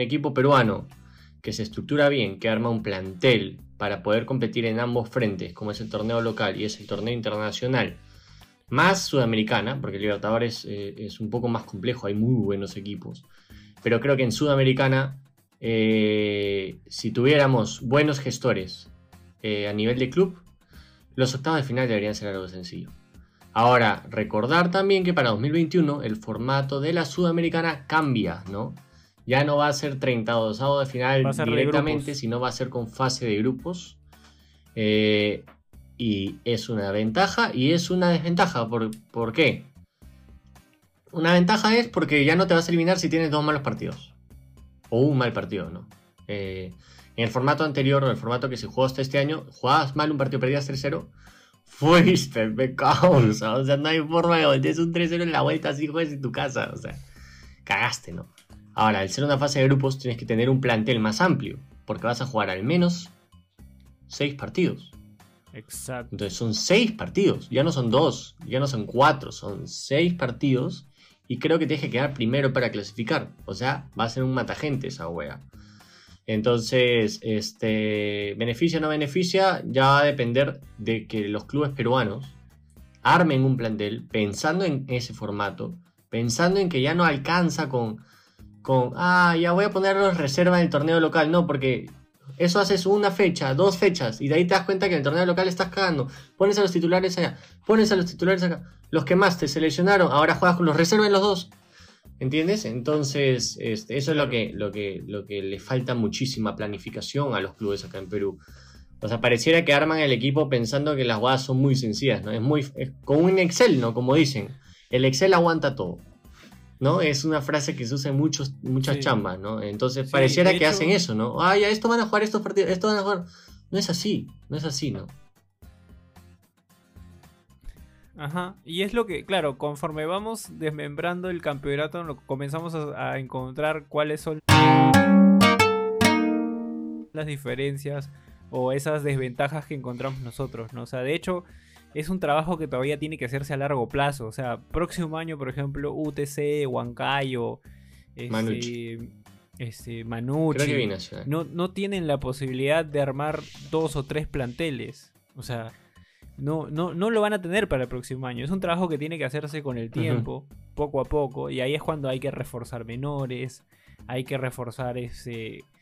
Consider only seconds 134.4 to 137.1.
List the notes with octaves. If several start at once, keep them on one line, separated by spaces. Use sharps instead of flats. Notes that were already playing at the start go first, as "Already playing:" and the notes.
C3 D#3
G3 C#4
A#3 D#4
A4
A#3 D#4